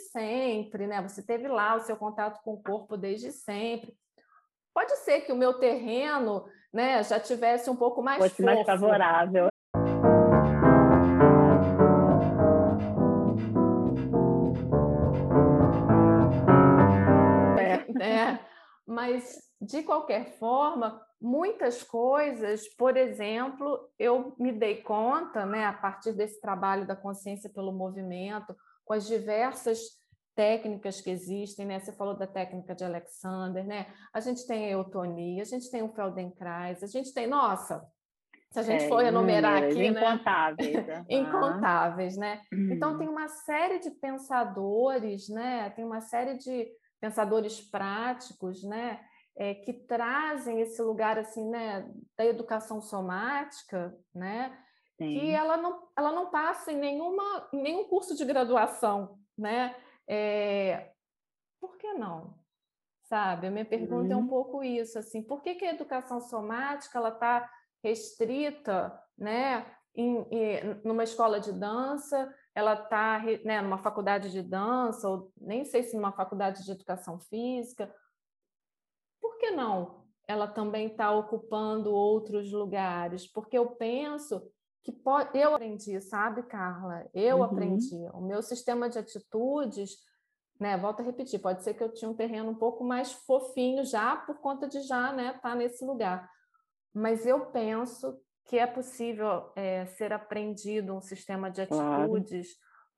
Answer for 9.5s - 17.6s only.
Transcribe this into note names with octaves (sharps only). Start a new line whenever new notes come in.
A1
G#2 F3 A#3 D#4
D2
C3 E3 G#3 C4
F2
D3 G3
F#2
D3 F#3 A3
G#1
F#2 D#3 G#3
G#2
E3 G3 B3
A2
F#3 B3 E4
C2
C3 F3 A#3
E1
D2 D3
F#1
F2 D3
A1
A2 E3
F1
F2 C#3 F#3
G2
D#3 G3 C4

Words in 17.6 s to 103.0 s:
é. Né? Mas de qualquer forma, muitas coisas, por exemplo, eu me dei conta, né, a partir desse trabalho da consciência pelo movimento, com as diversas técnicas que existem, né? Você falou da técnica de Alexander, né? A gente tem a eutonia, a gente tem o Feldenkrais, a gente tem, nossa, se a gente é, for enumerar aqui, né? incontáveis, né? incontáveis, né? Uhum. Então tem uma série de pensadores, né? Tem uma série de pensadores práticos, né? É, que trazem esse lugar assim, né, da educação somática, né, Sim. que ela não, ela não passa em nenhuma, em nenhum curso de graduação, né? É, por que não? Sabe, a minha pergunta uhum. é um pouco isso, assim, por que, que a educação somática ela está restrita, né, em, em, numa escola de dança, ela está né, numa faculdade de dança, ou nem sei se numa faculdade de educação física, por que não ela também está ocupando outros lugares? Porque eu penso que pode... eu aprendi, sabe, Carla? Eu uhum. aprendi. O meu sistema de atitudes, né? Volto a repetir, pode ser que eu tinha um terreno um pouco mais fofinho já por conta de já, né, estar tá nesse lugar. Mas eu penso que é possível é, ser aprendido um sistema de atitudes, claro.